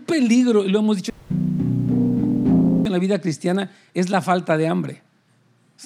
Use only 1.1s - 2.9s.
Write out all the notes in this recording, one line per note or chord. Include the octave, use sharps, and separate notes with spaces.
D#3 F#3 B3 D#4
B2 G3 A#3 C#4 F#4
F#3 B3 D4 G4 A#4
G#3 B3 D4
F3 G#3 C4 D#4 G4